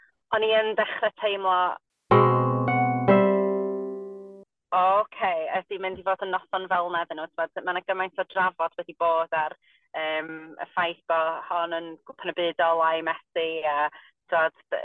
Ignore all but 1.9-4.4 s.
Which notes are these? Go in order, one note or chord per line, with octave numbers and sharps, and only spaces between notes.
B2 G#3 C4
F#5
G3 C5 E5